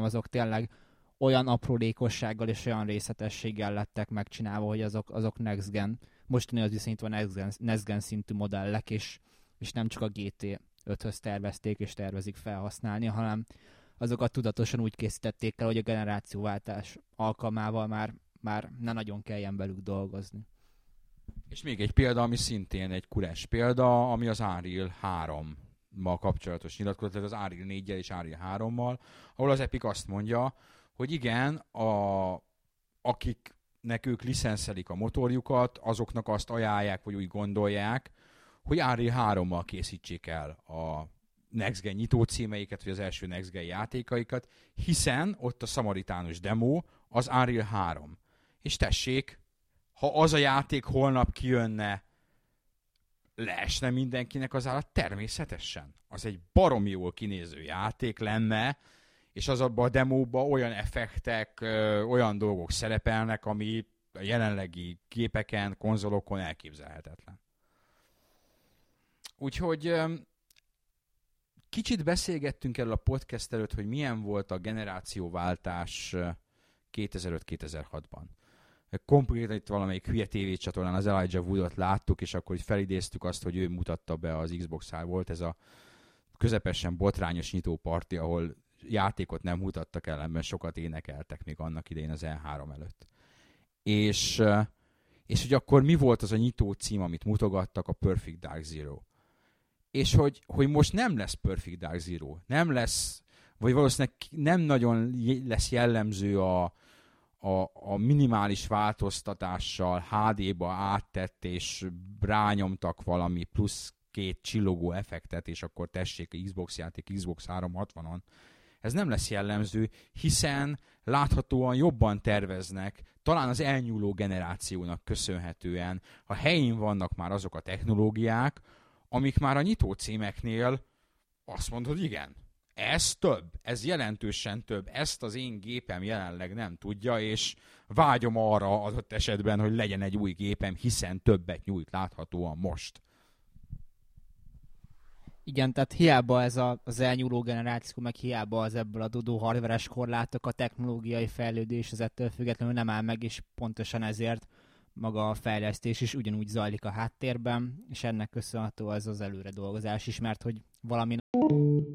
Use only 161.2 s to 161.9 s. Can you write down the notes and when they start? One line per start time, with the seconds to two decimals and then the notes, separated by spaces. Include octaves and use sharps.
161.34 B3
161.42 D#4
161.50 D3